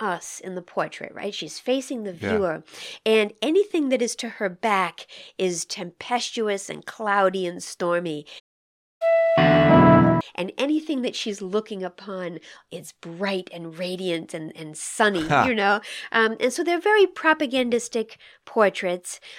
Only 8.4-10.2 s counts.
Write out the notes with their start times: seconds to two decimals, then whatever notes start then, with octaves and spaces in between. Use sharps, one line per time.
9.01 E5
9.38 E2 D3 F#4
9.69 F#1 B2 E4